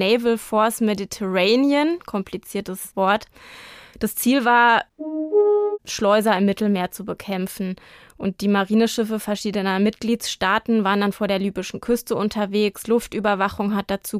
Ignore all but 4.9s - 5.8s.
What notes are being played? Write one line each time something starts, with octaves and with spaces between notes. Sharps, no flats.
D#4
G#4